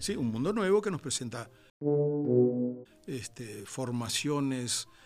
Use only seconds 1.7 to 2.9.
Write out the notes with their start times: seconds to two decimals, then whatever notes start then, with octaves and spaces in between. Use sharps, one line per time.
1.83 D3
2.26 B2